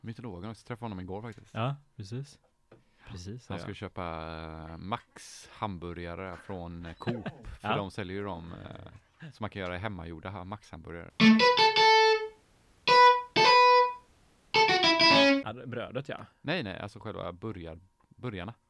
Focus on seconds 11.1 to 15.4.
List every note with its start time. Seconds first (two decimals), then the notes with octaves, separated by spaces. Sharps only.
11.21 A3
11.40 B4
11.59 A4
11.77 A4
12.89 B4
13.37 A4
13.45 B4
14.56 A4
14.69 F#4
14.84 E4
15.01 E4
15.11 C#4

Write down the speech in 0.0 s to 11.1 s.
Mytologen också, träffade honom igår faktiskt. Ja, precis. Precis. Han ja. skulle köpa eh, Max hamburgare från eh, Coop. För Ja. de säljer ju dem som man kan göra hemmagjorda Max hamburgare.